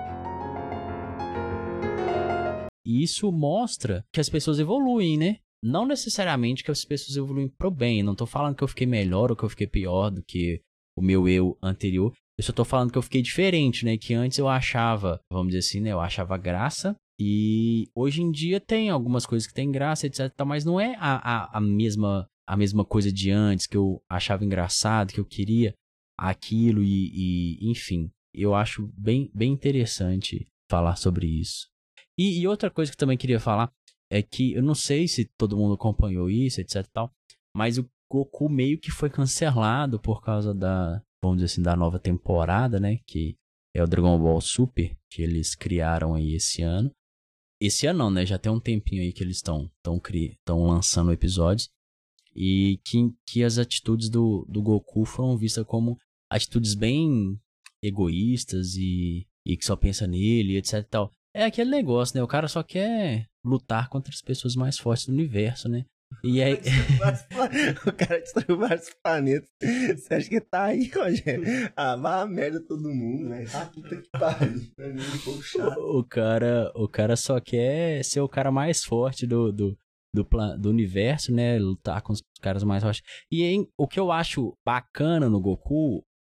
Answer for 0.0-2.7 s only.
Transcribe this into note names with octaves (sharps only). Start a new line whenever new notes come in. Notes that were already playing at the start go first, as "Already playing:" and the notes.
Already playing: F1 F#5
F2
F#3 A#5
C#3 G#5
F2 F5
F1 F5
F2
F2
F3 G#5
F1 A#4
F1
F3
F1 G#4
F3 F#4
F5
F1 D#5
F1 F5
F#3 D#5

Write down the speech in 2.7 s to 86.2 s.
E isso mostra que as pessoas evoluem, né? Não necessariamente que as pessoas evoluem pro bem. Não tô falando que eu fiquei melhor ou que eu fiquei pior do que o meu eu anterior. Eu só tô falando que eu fiquei diferente, né? Que antes eu achava, vamos dizer assim, né? Eu achava graça e hoje em dia tem algumas coisas que tem graça, etc. Mas não é a, a, a, mesma, a mesma coisa de antes que eu achava engraçado, que eu queria aquilo e, e enfim. Eu acho bem, bem interessante falar sobre isso. E, e, outra coisa que eu também queria falar é que eu não sei se todo mundo acompanhou isso, etc tal, mas o Goku meio que foi cancelado por causa da, vamos dizer assim, da nova temporada, né, que é o Dragon Ball Super, que eles criaram aí esse ano. Esse ano não, né? Já tem um tempinho aí que eles estão tão, lançando episódios. E que, que as atitudes do, do Goku foram vistas como atitudes bem egoístas e, e que só pensa nele, etc e tal. É aquele negócio, né? O cara só quer lutar contra as pessoas mais fortes do universo, né? E aí. o cara destruiu vários planetas. Você acha que tá aí, Rogério? Ah, vá a merda todo mundo, velho. Ah, puta que pariu. O cara, o cara só quer ser o cara mais forte do, do, do, plan, do universo, né? Lutar com os caras mais fortes. E aí, o que eu acho bacana no Goku